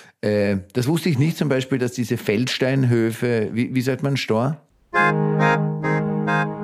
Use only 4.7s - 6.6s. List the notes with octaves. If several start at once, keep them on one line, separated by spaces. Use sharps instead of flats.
D#3 G#3 F4 G#4 C5 F5 G#5
C4 D#4 A#4 F5 G#5
D#3 G#3 C4 D#4 G#4
D#3 G#3 D#4 C5 F5 G#5